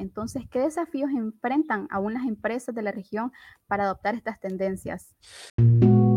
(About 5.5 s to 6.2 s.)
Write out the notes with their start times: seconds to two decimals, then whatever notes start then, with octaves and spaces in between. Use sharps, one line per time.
5.58 A#2
5.82 G#3 B3 F#4